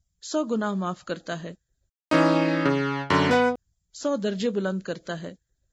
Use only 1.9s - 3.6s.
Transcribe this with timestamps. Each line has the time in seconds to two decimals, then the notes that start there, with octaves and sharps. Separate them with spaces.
2.11 E3 C#4 D#4
2.65 C#3
3.10 F#2 D3
3.29 B3 B4 F#5